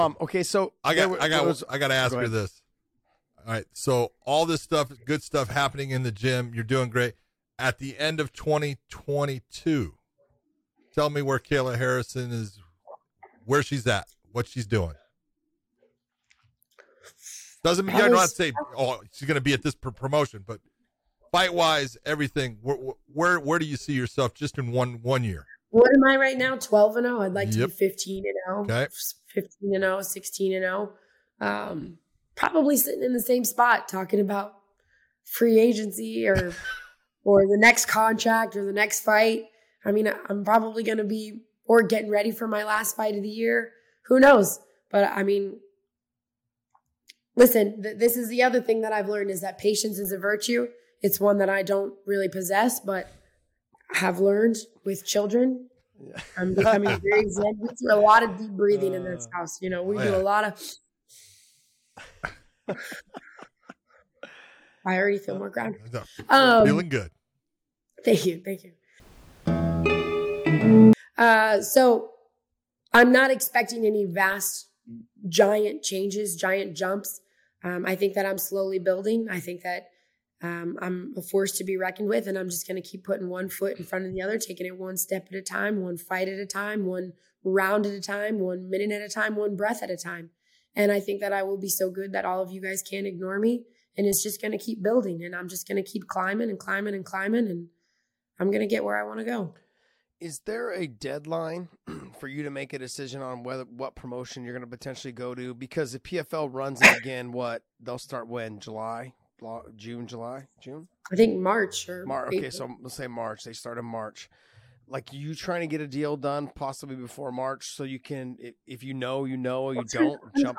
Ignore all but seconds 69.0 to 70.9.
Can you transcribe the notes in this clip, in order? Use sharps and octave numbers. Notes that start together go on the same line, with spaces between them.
E2
G#4 D5
D#3 E4
B1 A3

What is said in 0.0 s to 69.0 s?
Um, okay, so I got, I got, was, I got to ask you this. All right, so all this stuff, good stuff happening in the gym. You're doing great. At the end of 2022, tell me where Kayla Harrison is, where she's at, what she's doing. Doesn't mean I don't say, oh, she's going to be at this promotion, but fight wise, everything. Where, where where do you see yourself just in one one year? What am I right now? Twelve and zero. Oh? I'd like to be fifteen and zero. Oh. Okay. Fifteen and 0, 16 and zero. Um, probably sitting in the same spot talking about free agency or or the next contract or the next fight. I mean, I'm probably going to be or getting ready for my last fight of the year. Who knows? But I mean, listen, th- this is the other thing that I've learned is that patience is a virtue. It's one that I don't really possess, but have learned with children. Yeah. I'm becoming very zen. We do a lot of deep breathing uh, in this uh, house. You know, we oh, do yeah. a lot of. I already feel more grounded. Um, feeling good. Thank you, thank you.